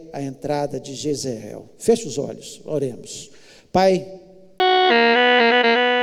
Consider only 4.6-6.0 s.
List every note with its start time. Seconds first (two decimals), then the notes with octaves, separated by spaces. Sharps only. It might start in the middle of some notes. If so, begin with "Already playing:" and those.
Already playing: F#4
4.91 A#3
5.15 B3
5.40 A#3
5.51 B3
5.63 A#3
5.75 B3